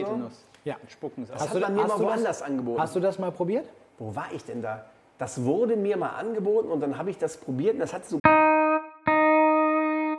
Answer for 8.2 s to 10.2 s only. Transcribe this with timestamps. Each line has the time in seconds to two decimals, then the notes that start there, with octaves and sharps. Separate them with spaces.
8.25 D#4
9.07 D#4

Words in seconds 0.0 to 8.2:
Betelnuss. Ja. Spucken Das aus. hat man mir hast mal du woanders angeboten. Hast du das mal probiert? Wo war ich denn da? Das wurde mir mal angeboten und dann habe ich das probiert und das hat so